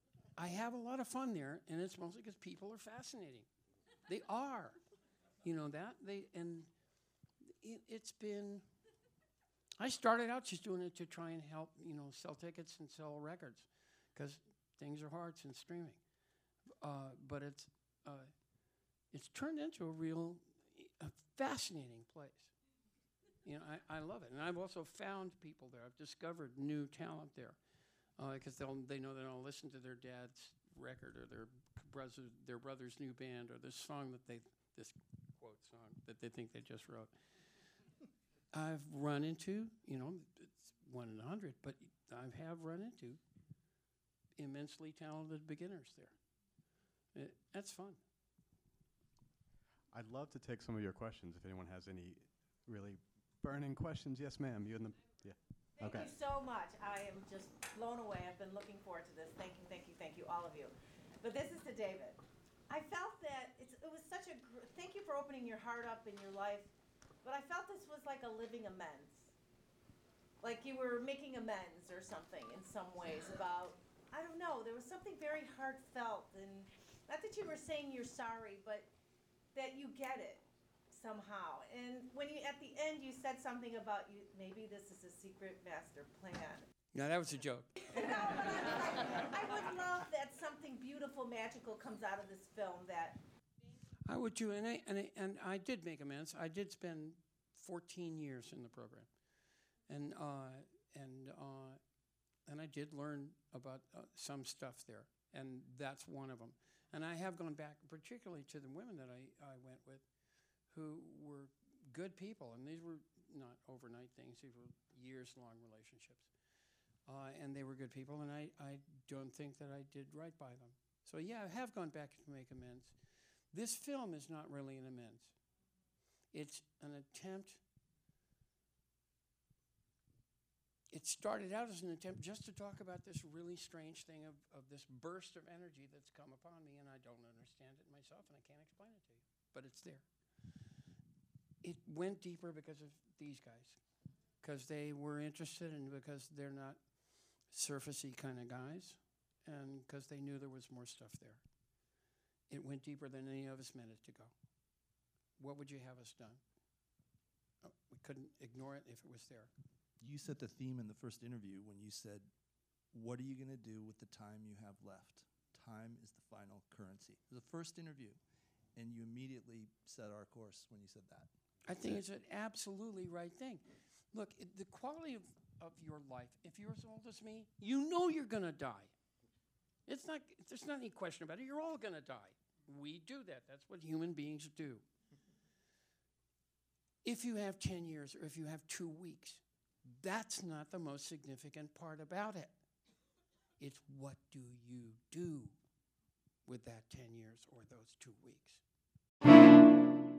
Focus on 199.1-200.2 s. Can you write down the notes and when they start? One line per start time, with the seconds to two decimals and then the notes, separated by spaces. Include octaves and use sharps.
199.23 C3 F3 A#3 C#4 D4 E4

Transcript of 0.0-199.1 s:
I have a lot of fun there, and it's mostly because people are fascinating. They are, you know that they and it, it's been. I started out just doing it to try and help, you know, sell tickets and sell records, because things are hard since streaming. Uh, but it's uh, it's turned into a real, a fascinating place. You know, I, I love it, and I've also found people there. I've discovered new talent there, Oh, because they'll they know that I'll listen to their dad's record or their brother their brother's new band or this song that they this quote song that they think they just wrote. I've run into, you know, it's one in a hundred, but I have run into immensely talented beginners there. It, that's fun. I'd love to take some of your questions if anyone has any really burning questions. Yes, ma'am. You in the. Thank Okay. you so much. I am just blown away. I've been looking forward to this. Thank you, thank you, thank you, all of you. But this is to David. I felt that it's, it was such a, gr- thank you for opening your heart up in your life, but I felt this was like a living amends. Like you were making amends or something in some ways about, I don't know, there was something very heartfelt and not that you were saying you're sorry, but that you get it somehow. And when you, at the end, you said something about you, maybe this is a secret master plan. No, that was a joke. No, but I, I would love that something beautiful, magical comes out of this film that I would too, and I, and I, and I did make amends. I did spend 14 years in the program, and uh, and uh, and I did learn about uh, some stuff there, and that's one of them. And I have gone back, particularly to the women that I, I went with, who were good people, and these were not overnight things; these were years-long relationships, uh, and they were good people. And I, I don't think that I did right by them. So yeah, I have gone back to make amends. This film is not really an amends. It's an attempt. It started out as an attempt just to talk about this really strange thing of, of this burst of energy that's come upon me, and I don't understand it myself, and I can't explain it to you, but it's there. It went deeper because of these guys, because they were interested, and because they're not surfacey kind of guys, and because they knew there was more stuff there. It went deeper than any of us meant it to go. What would you have us done? Oh, we couldn't ignore it if it was there. You set the theme in the first interview when you said, What are you going to do with the time you have left? Time is the final currency. It was the first interview, and you immediately set our course when you said that. I think it's an absolutely right thing. Look, it, the quality of, of your life, if you're as old as me, you know you're going to die. It's not, there's not any question about it. You're all going to die. We do that. That's what human beings do. If you have 10 years or if you have two weeks, that's not the most significant part about it. It's what do you do with that 10 years or those two weeks?